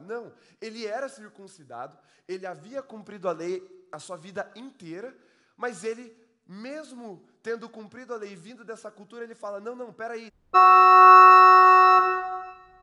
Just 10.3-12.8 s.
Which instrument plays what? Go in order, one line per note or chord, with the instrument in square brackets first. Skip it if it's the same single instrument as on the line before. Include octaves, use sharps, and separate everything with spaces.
[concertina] F#4 E6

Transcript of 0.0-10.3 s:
Não, ele era circuncidado, ele havia cumprido a lei a sua vida inteira, mas ele, mesmo tendo cumprido a lei vindo dessa cultura, ele fala: não, não, peraí,